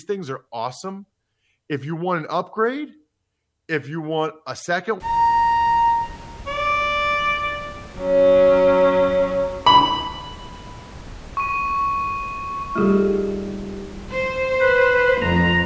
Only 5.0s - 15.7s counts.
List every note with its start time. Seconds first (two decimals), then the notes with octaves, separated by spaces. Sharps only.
5.04 A#5
6.48 D5
7.97 F#3 C#4
9.66 B5
11.37 C#6 D#7
12.76 G3 A3 D#4 F4 G#4 A4
14.11 C5
14.60 B4
15.21 F2 A#5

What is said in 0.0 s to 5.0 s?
things are awesome. If you want an upgrade, if you want a second